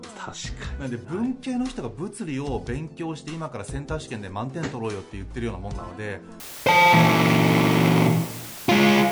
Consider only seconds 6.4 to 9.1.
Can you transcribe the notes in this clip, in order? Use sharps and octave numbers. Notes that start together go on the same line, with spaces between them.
C5 A5
A#2 E3
G#3 F4